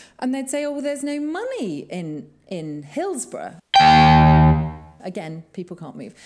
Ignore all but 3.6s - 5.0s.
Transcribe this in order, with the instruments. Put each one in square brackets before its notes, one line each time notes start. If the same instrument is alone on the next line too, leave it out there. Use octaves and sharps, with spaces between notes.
[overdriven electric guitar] D#2 G5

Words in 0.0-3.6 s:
And they'd say, oh, well, there's no money in in Hillsborough.